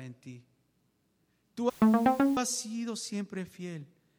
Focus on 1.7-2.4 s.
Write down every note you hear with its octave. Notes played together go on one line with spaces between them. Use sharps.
A3
A#3
C4
C#4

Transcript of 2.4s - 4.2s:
has sido siempre fiel,